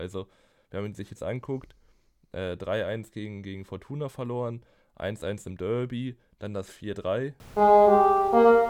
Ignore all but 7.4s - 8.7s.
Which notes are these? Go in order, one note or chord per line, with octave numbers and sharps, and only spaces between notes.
G#3
G4
A#3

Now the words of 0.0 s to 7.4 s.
Also, wenn man sich jetzt anguckt, äh, 3-1 gegen, gegen Fortuna verloren, 1-1 im Derby, dann das 4-3